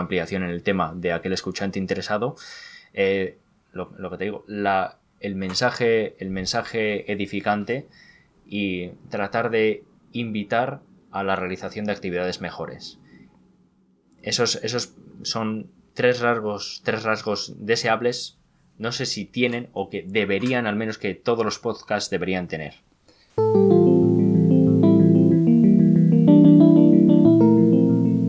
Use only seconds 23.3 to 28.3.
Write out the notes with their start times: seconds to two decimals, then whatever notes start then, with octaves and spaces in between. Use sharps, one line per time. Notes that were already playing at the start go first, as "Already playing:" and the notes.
23.38 A2 A4
23.55 G3 G4
23.71 E3 F4
23.87 C4
24.03 A2
24.19 G3
24.35 E3
24.51 C4
24.67 A2
24.83 G3 E4
24.99 E3
25.15 C4
25.31 E3
25.47 A#3
25.64 G3
25.79 E3
25.96 E3
26.12 A#3
26.28 G3 D4
26.44 E3 D4
26.60 E3 E4
26.76 A#3 D4
26.93 G3
27.08 E3 D4
27.25 A#2 E4
27.41 A3 A#4
27.57 F3
27.73 C4
27.89 A#2
28.05 A3